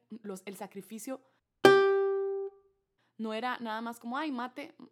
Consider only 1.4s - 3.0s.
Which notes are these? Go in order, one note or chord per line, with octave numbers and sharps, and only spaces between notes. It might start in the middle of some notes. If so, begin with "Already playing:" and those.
G4